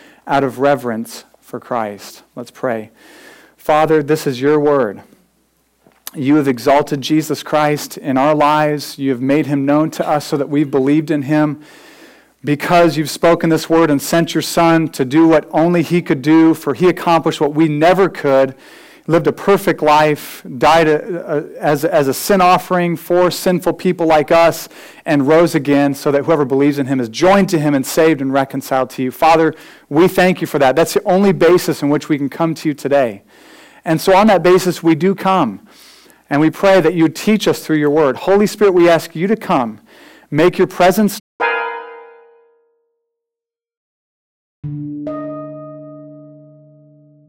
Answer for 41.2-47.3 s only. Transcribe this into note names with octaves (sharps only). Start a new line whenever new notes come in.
A#4 B4 D#5 F5 G5 G#5
D3
D#5